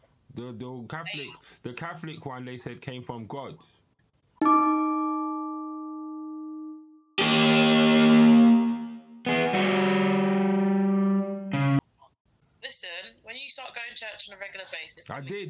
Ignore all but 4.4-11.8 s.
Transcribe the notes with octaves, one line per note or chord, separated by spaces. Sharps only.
D#4 D6
A#3 G4
B3 G#4
G3 F#4
C#3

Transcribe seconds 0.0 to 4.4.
The the Catholic the Catholic one they said came from God.